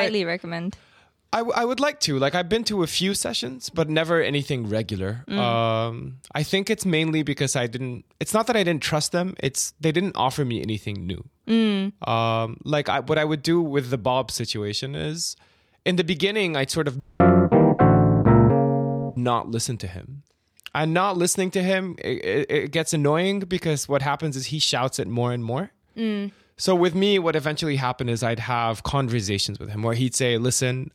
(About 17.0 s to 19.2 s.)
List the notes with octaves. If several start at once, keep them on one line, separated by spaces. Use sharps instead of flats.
F#2 F3 D5 E5 F5
D#3 E3 G3 A#3
A1 D3 F#4 C5 E5 F#5
C#2 A#2 E5 A#5
C#3 A#3